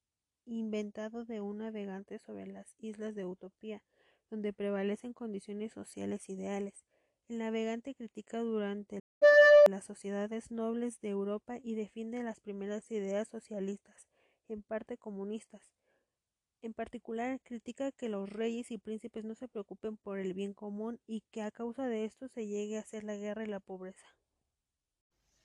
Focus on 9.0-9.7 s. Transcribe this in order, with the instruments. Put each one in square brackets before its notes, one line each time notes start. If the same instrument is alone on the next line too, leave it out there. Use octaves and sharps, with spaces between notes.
[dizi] D5